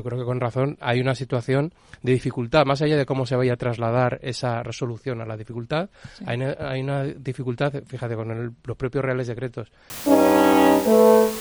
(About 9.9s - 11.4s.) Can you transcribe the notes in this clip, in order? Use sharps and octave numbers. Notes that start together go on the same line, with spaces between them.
G2 C#4 D#4
A3 B4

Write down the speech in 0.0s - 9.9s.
creo que con razón, hay una situación de dificultad, más allá de cómo se vaya a trasladar esa resolución a la dificultad, hay, una, dificultad, fíjate, con los propios reales decretos